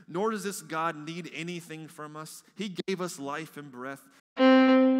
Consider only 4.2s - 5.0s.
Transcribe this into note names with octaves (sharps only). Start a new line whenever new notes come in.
C4